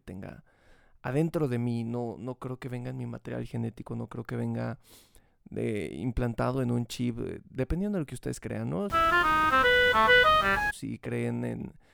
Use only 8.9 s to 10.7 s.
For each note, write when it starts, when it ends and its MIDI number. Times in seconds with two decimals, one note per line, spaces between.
8.93 9.10 64
9.11 9.21 65
9.23 9.48 63
9.51 9.62 60
9.63 9.92 71
9.93 10.07 57
10.08 10.21 71
10.24 10.40 75
10.42 10.56 55
10.57 10.69 80